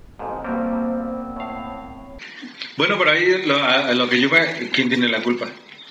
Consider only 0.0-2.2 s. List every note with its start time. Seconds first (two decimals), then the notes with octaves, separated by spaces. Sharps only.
0.19 A1 F2 G#2 B3 C4 D#5
0.44 G2 F#3 G3 A#3 C5
1.37 A2 C#5 F5